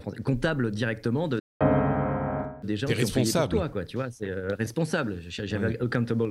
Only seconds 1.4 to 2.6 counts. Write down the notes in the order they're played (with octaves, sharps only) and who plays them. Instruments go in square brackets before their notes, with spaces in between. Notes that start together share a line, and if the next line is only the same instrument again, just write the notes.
[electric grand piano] G1 C#2 D3 C4 D#5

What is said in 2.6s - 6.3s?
des gens qui responsable. ont payé pour toi quoi tu vois c'est euh, responsable. J'avais accountable